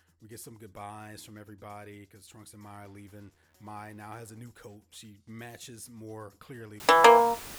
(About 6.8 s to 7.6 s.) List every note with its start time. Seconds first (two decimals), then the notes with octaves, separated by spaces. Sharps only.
6.89 E3
7.04 A#3